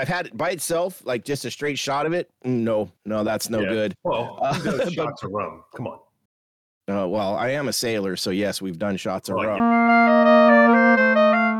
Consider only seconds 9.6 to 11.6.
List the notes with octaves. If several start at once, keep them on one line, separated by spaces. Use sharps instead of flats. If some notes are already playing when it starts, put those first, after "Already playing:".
Already playing: A#3
F5
F5
D#5
D#5
D5
A#4
C5
A3 C5
D#5
F5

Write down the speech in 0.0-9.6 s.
I've had it by itself, like just a straight shot of it. No, no, that's no Yeah. good. Well, Uh, shots of rum. Come on. Uh, well, I am a sailor, so yes, we've done shots of Well, rum.